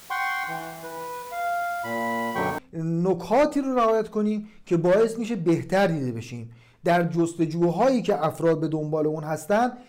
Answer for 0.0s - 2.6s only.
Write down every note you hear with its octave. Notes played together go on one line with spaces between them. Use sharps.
F#5 G5 C6 C#6
E3
B4
F5
A#2 B5
F#2 B2 D3 F#3 G5 C#6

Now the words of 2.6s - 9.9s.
نکاتی رو رعایت کنیم که باعث میشه بهتر دیده بشیم. در جستجوهایی که افراد به دنبال اون هستن